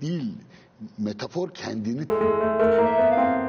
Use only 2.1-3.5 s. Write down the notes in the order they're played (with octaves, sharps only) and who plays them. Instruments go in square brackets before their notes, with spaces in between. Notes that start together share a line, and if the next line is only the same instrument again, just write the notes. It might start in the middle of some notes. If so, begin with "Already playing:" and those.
Already playing: [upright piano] G#3 A3 [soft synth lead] A4
[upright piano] G#3
A3
[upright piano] A3 [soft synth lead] A#4
[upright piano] A#3
[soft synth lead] E5
[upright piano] B3
[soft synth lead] F5
[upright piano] C4